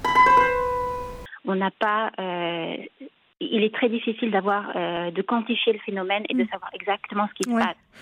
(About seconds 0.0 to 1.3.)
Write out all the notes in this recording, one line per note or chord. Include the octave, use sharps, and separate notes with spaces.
B5
B5
C5
B4